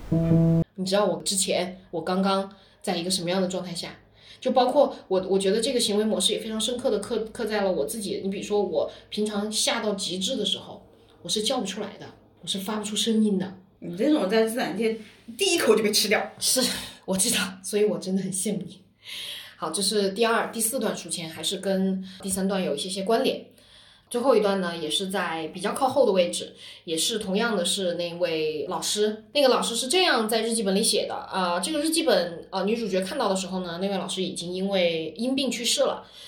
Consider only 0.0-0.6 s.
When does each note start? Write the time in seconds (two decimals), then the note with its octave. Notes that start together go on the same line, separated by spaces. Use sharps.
0.11 E3
0.30 E3